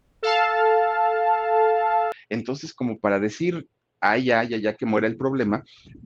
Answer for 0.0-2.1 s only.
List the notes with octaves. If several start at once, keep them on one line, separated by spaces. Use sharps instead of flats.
A4 F5 A5